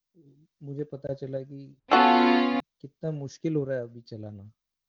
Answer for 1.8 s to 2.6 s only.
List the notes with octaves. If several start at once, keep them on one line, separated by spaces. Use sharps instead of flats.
B3 C#4 F4 F#4 A4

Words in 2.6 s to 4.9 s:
कितना मुश्किल हो रहा है अभी चलाना